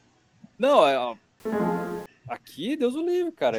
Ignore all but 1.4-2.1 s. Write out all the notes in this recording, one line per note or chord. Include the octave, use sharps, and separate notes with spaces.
A3
G#3
F3